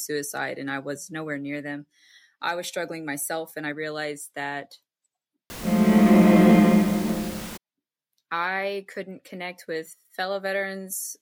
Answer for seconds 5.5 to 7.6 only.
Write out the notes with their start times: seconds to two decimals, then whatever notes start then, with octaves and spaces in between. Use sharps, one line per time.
5.63 F3 F#3 G#3 A3 D#4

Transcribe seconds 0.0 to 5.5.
suicide, and I was nowhere near them. I was struggling myself, and I realized that